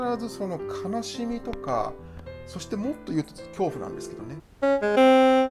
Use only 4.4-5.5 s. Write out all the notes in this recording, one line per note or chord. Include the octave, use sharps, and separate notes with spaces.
C#4
G#3
C4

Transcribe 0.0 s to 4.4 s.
ずその悲しみとかそしてもっと言うと恐怖なんですけどね。